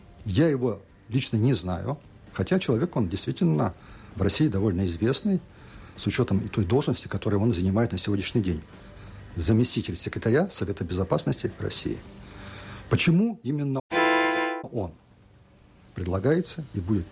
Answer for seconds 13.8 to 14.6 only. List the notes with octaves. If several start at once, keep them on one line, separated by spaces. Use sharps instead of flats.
E4 F4 A4 B4 G5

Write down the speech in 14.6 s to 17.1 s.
он предлагается и будет